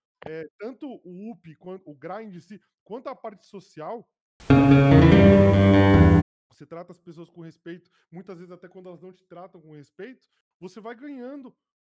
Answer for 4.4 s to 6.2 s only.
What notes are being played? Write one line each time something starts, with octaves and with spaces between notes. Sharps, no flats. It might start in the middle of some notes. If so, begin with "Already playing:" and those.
C#3
C#3
E2 D#3
E3
G2 G3
G2
G2
G2
E2